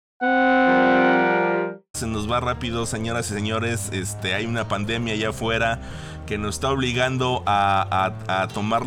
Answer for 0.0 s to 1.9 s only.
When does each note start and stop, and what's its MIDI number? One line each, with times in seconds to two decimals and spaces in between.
0.22 1.34 60
0.22 1.59 78
0.67 1.72 53
0.67 1.72 55
0.67 1.72 70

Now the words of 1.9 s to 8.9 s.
se nos va rápido, señoras y señores, este, hay una pandemia allá afuera que nos está obligando a, tomar